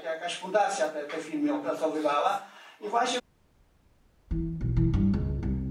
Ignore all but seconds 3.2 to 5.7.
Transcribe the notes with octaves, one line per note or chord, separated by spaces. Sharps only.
E3
B1
E3
G2
C#2
C2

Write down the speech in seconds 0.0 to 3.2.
jakaś fundacja te, te filmy opracowywała. I właśnie